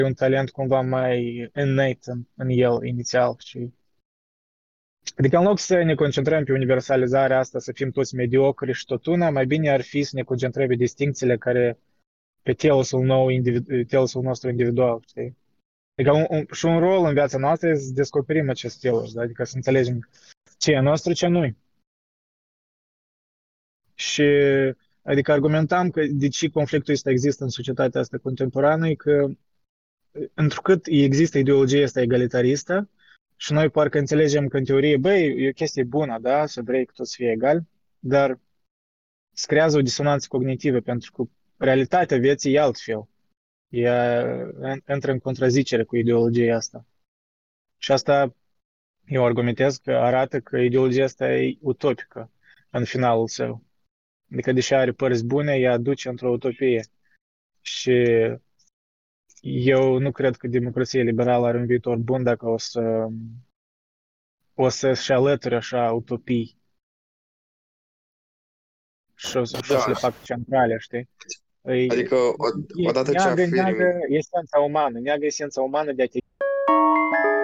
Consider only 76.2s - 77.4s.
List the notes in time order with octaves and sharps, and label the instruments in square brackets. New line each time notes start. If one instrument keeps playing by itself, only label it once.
[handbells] C#5
D#4 E5 A#5 C#6
B5 C7
D4 E5 G#5 G#6 A6
G#4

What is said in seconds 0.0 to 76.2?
un talent cumva mai innate în, în el inițial și Adică în loc să ne concentrăm pe universalizarea asta, să fim toți mediocri și tot una, mai bine ar fi să ne concentrăm pe distincțiile care pe telosul, nou, individu- telosul nostru individual, știi? Adică un, un, și un rol în viața noastră este să descoperim acest stiluri, da? adică să înțelegem ce e nostru, ce nu Și adică argumentam că de ce conflictul ăsta există în societatea asta contemporană, e că întrucât există ideologia asta egalitaristă și noi parcă înțelegem că în teorie, băi, e o chestie bună, da, să vrei că toți fie egali, dar se creează o disonanță cognitivă pentru că realitatea vieții e altfel. Ea intră în contrazicere cu ideologia asta. Și asta eu argumentez că arată că ideologia asta e utopică în finalul său. Adică, deși are părți bune, ea duce într-o utopie. Și eu nu cred că democrația liberală are un viitor bun dacă o să o să-și alăture așa utopii și o să, da. să le fac centrale, știi? E, adică, odată ce afirmi... Neagă esența umană, neagă esența umană de a te